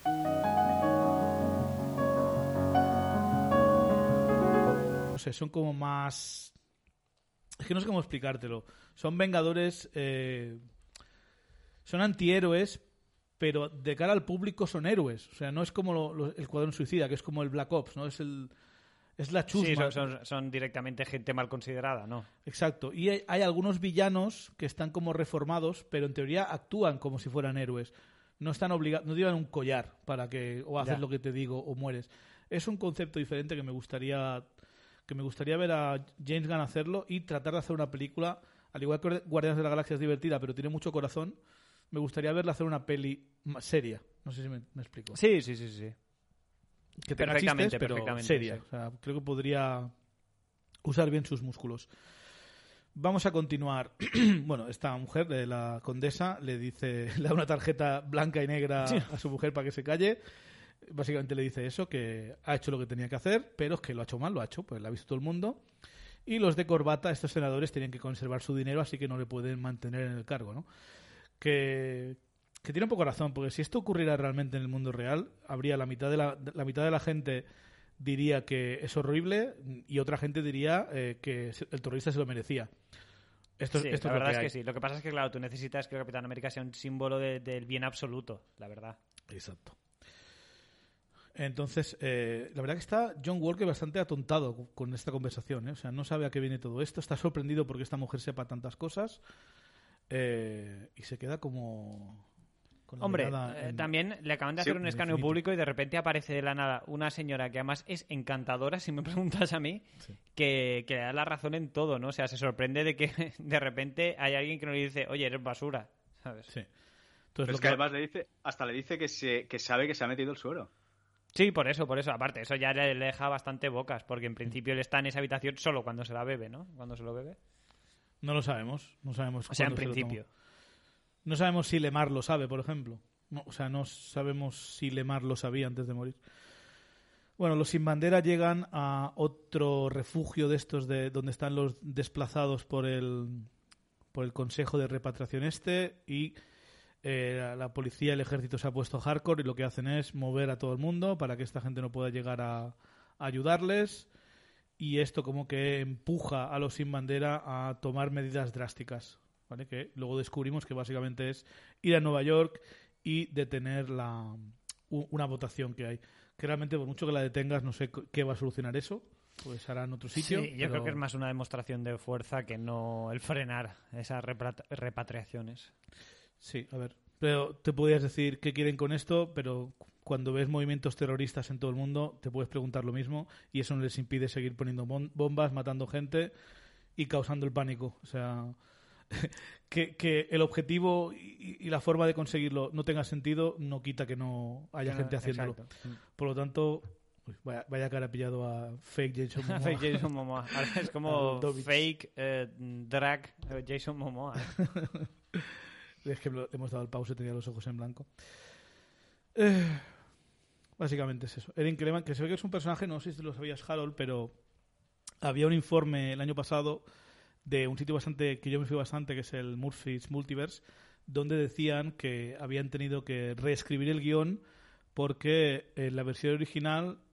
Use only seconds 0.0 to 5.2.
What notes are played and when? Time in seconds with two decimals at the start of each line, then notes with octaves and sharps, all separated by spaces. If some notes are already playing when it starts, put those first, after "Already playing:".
0.05 D#3 F#5
0.24 F#2 D#5
0.43 G#3 G#5
0.57 F#5
0.63 F#1
0.69 D#5
0.82 D#3 C#5
1.02 F#2
1.21 G#3
1.40 F#1
1.59 C#3
1.78 F#2
1.98 F#1 C#5
2.17 F#1
2.36 C#3
2.55 F#2
2.75 F#1 F#5
2.94 F#1
3.13 G#3
3.32 C#3
3.51 D#2 C#5
3.70 D#2
3.89 G#3
4.09 C#3
4.28 D#2 G#4
4.41 F#4
4.47 D#2
4.54 G#4
4.67 C#3 B4
4.86 F#2